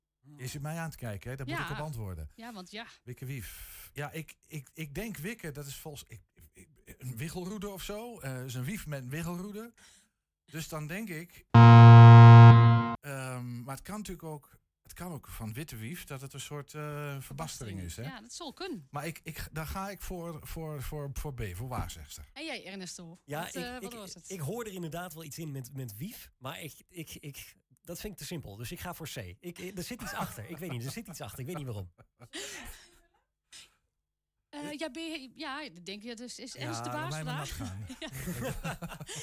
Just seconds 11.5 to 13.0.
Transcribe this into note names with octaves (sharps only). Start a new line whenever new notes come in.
A#2